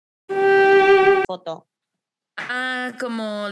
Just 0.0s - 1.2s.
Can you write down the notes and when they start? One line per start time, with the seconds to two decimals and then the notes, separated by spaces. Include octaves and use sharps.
0.34 G4